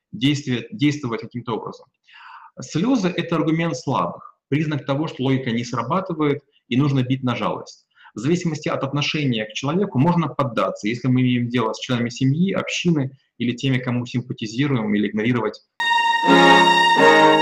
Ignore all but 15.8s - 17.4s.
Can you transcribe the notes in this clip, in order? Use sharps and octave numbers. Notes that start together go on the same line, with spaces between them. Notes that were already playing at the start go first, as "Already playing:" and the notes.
Already playing: A#5
F3 G#3 C#4 A#5
D#3 G#3 C#4 A#5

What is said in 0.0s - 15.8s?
действовать, действовать каким-то образом. Слезы– это аргумент слабых, признак того, что логика не срабатывает и нужно бить на жалость. В зависимости от отношения к человеку можно поддаться, если мы имеем дело с членами семьи, общины или теми, кому симпатизируем, или игнорировать